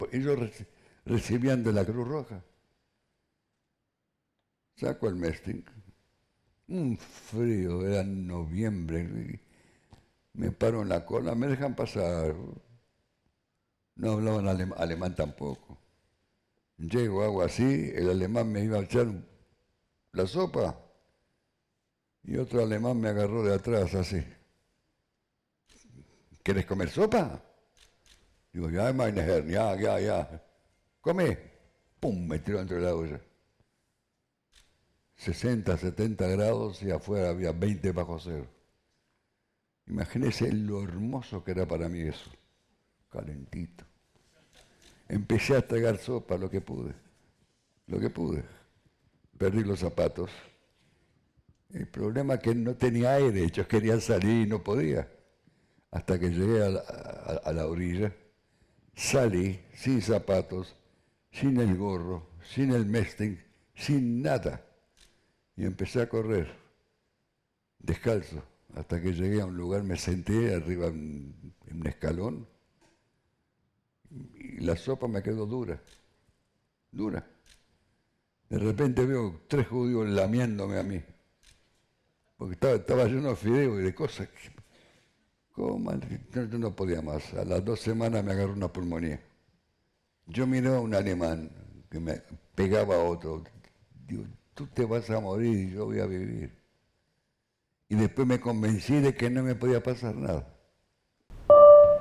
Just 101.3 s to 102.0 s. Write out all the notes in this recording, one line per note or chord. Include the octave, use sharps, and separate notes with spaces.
D5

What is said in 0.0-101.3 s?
Ellos recibían de la Cruz Roja. Saco el mesting. Un frío, era noviembre. Me paro en la cola, me dejan pasar. No hablaban alemán tampoco. Llego, hago así, el alemán me iba a echar la sopa. Y otro alemán me agarró de atrás así. ¿Quieres comer sopa? Digo, ya, meine Herren, ya, ya, ya. Come. Pum, me tiró dentro de la olla. 60, 70 grados y afuera había 20 bajo cero. Imagínese lo hermoso que era para mí eso. Calentito. Empecé a tragar sopa lo que pude. Lo que pude perdí los zapatos. El problema es que no tenía aire, ellos querían salir y no podía. Hasta que llegué a la, orilla, salí sin zapatos, sin el gorro, sin el mesting, sin nada. Y empecé a correr, descalzo, hasta que llegué a un lugar, me senté arriba en un escalón y la sopa me quedó dura, dura. De repente veo tres judíos lamiéndome a mí. Porque estaba, lleno de fideos y de cosas. ¿Cómo? Yo no podía más. A las dos semanas me agarró una pulmonía. Yo miraba a un alemán que me pegaba a otro. Tú te vas a morir y yo voy a vivir. Y después me convencí de que no me podía pasar nada.